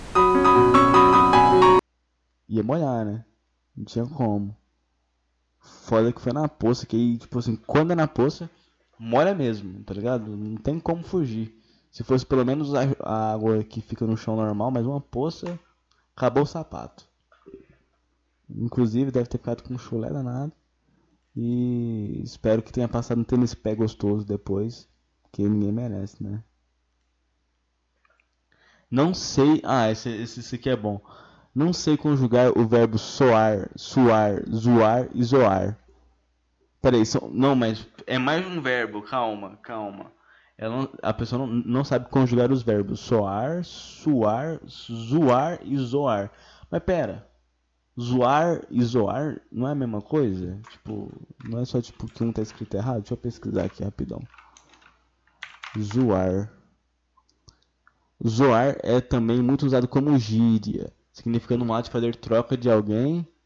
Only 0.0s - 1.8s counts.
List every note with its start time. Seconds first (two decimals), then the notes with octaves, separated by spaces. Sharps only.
0.15 F#3 B5 D#6
0.35 C#4
0.44 B5 D#6
0.55 B2
0.74 C#4 C#6 E6
0.94 F#3 B5 D#6
1.13 F#3 B5 D#6
1.33 B2 G#5 B5
1.52 F#3
1.62 A#5 C#6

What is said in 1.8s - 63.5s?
ia molhar, né? Não tinha como. Foda que foi na poça, que tipo assim, quando é na poça, molha mesmo, tá ligado? Não tem como fugir. Se fosse pelo menos a, água que fica no chão normal, mas uma poça, acabou o sapato. Inclusive deve ter ficado com chulé danado. E espero que tenha passado um tênis pé gostoso depois. Que ninguém merece, né? Não sei. Ah, esse, esse, esse aqui é bom. Não sei conjugar o verbo soar, suar, zoar e zoar. Peraí, não, mas é mais um verbo, calma, calma. Ela, a pessoa não, não sabe conjugar os verbos soar, suar, zoar e zoar. Mas pera, zoar e zoar não é a mesma coisa? Tipo, não é só tipo que um tá escrito errado? Deixa eu pesquisar aqui rapidão. Zoar. Zoar é também muito usado como gíria, significando um ato de fazer troca de alguém,